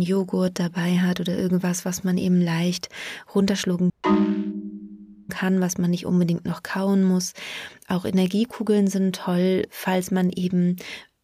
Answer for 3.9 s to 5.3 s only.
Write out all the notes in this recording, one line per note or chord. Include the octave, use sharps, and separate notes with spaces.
G3 G#3 D#4 F#4 B5